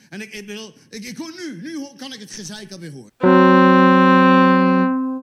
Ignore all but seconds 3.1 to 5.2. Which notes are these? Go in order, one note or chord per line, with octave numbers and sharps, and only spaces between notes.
F#3 C4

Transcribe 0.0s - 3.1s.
En ik, ik bedoel, ik, ik hoor nu, nu kan ik het gezeik alweer horen.